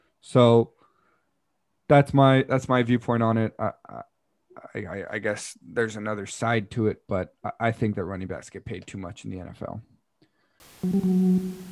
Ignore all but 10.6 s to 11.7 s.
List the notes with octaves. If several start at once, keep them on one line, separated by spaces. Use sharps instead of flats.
F#3
G3
F#3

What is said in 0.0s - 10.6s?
So that's my that's my viewpoint on it. I, I, I, I guess there's another side to it, but I, I think that running backs get paid too much in the NFL.